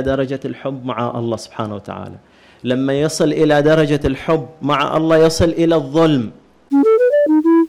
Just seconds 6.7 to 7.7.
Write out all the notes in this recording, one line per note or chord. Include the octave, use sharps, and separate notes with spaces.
C#4
A4
B4
D5
D#4
E4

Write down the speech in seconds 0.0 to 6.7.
درجة الحب مع الله سبحانه وتعالى. لما يصل إلى درجة الحب مع الله يصل إلى الظلم